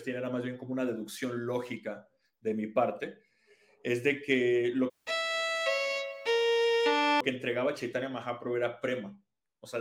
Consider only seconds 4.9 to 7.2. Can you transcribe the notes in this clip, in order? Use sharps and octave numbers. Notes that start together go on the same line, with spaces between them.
E5
C#5
A#4
D4